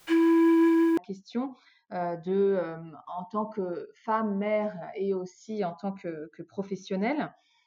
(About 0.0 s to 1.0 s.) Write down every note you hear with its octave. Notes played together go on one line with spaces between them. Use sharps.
E4